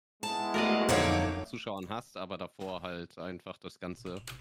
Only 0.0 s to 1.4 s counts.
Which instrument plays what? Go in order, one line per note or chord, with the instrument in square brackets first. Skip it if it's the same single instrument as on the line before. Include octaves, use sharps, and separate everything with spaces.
[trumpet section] G#3 B3 E4 [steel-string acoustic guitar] A5
[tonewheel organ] A3 F#4 F5 [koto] A#4 D5 D#5
[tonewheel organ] F2 D#4 D6 [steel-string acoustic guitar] D3 A#3 C#5 [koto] F#3